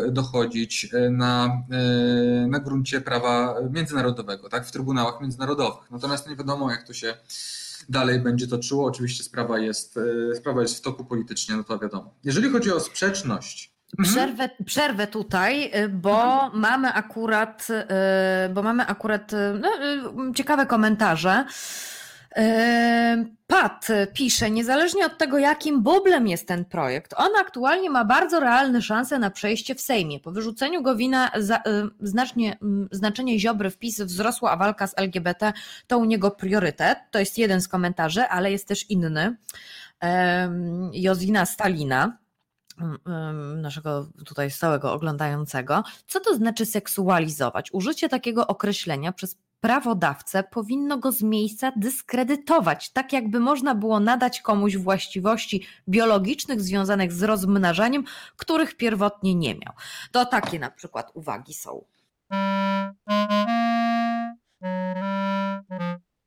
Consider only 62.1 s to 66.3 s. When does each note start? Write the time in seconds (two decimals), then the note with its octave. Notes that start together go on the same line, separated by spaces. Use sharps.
62.31 G3
63.09 G#3
63.28 G#3
63.47 A#3
64.63 F#3
64.94 F#3
65.01 G3
65.70 F#3
65.78 F3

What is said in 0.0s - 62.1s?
dochodzić na, na gruncie prawa międzynarodowego, tak, w trybunałach międzynarodowych. Natomiast nie wiadomo, jak to się dalej będzie toczyło. Oczywiście sprawa jest, e, sprawa jest w toku politycznie, no to wiadomo. Jeżeli chodzi o sprzeczność. Mhm. Przerwę, przerwę tutaj, e, bo mhm. mamy akurat, e, bo mamy akurat no, ciekawe komentarze. Pat pisze, niezależnie od tego, jakim bublem jest ten projekt, on aktualnie ma bardzo realne szanse na przejście w Sejmie. Po wyrzuceniu go wina za, znacznie, znaczenie Ziobry wpis wzrosło, a walka z LGBT to u niego priorytet. To jest jeden z komentarzy, ale jest też inny. Jozina Stalina naszego tutaj stałego oglądającego. Co to znaczy seksualizować? Użycie takiego określenia przez prawodawcę powinno go z miejsca dyskredytować, tak jakby można było nadać komuś właściwości biologicznych związanych z rozmnażaniem, których pierwotnie nie miał. To takie na przykład uwagi są.